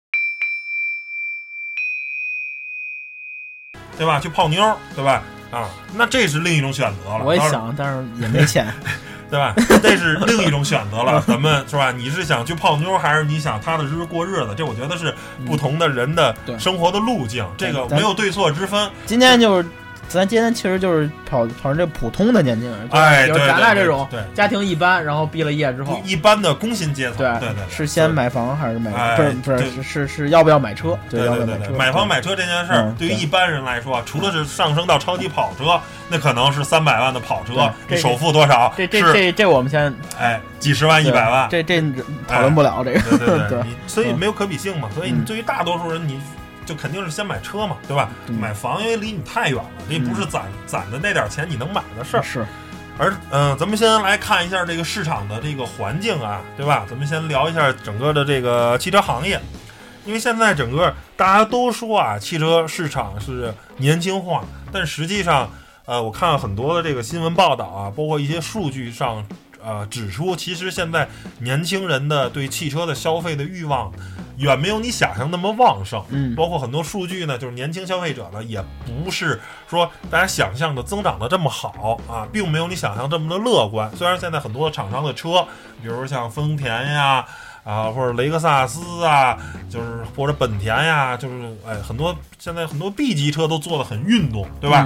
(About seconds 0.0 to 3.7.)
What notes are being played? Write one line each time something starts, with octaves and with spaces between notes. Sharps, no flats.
D7
D7
D#7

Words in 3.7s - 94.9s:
对吧？去泡妞，对吧？啊，那这是另一种选择了。我也想，但是也没钱。对吧？这是另一种选择了。咱们是吧？你是想去泡妞，还是你想踏踏实实过日子？这我觉得是不同的人的生活的路径，这个没有对错之分。今天就是，咱今天其实就是跑跑成这普通的年轻人，就是哎，比如对对咱俩这种对。家庭一般，然后毕了业之后，一般的工薪阶层，对对对，是先买房还是买？哎不是不是对是是是要不要买车？对对对买房买车这件事儿嗯，对对于一般人来说，除了是上升到超级跑车，那可能是三百万的跑车，这你首付多少？这这这这我们先哎几十万、一百万。这这讨论不了这个。对对对， 所以嗯没有可比性嘛。所以你嗯对于大多数人，你就肯定是先买车嘛，对吧？嗯买房因为离你太远了，这不是攒攒的那点钱你能买的事儿。是，而嗯、咱们先来看一下这个市场的这个环境啊，对吧？咱们先聊一下整个的这个汽车行业，因为现在整个大家都说啊，汽车市场是年轻化，但实际上，呃，我看了很多的这个新闻报道啊，包括一些数据上，呃，指出其实现在年轻人的对汽车的消费的欲望。远没有你想象那么旺盛，嗯包括很多数据呢，就是年轻消费者呢，也不是说大家想象的增长的这么好啊，并没有你想象这么的乐观。虽然现在很多厂商的车，比如像丰田呀。啊，或者雷克萨斯啊，就是或者本田呀，就是哎，很多现在很多 B 级车都做的很运动，对吧？